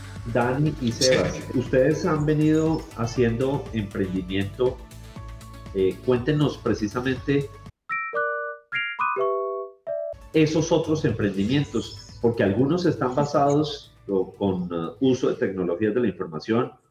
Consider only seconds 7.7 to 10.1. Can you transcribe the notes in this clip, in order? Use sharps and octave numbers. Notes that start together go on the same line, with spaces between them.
E6 A#6 D7
A#4 D5 D6 F#6
F6 G#6 A#6 C7 D7 F7
B5 C6 D6 D#6 F#6 D#7
G4 B4 E5 C#6
D5 E5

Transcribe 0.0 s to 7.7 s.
Dani y Sebas, ustedes han venido haciendo emprendimiento. Eh, cuéntenos precisamente